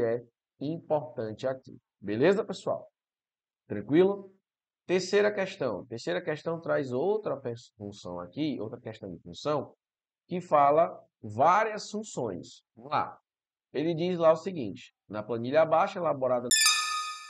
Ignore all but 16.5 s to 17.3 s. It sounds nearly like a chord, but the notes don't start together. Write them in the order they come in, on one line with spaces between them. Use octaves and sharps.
A6 D#7 D7 D#6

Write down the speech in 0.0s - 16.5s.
é importante aqui. Beleza, pessoal? Tranquilo? Terceira questão. Terceira questão traz outra função aqui, outra questão de função, que fala várias funções. Vamos lá. Ele diz lá o seguinte, na planilha abaixo, elaborada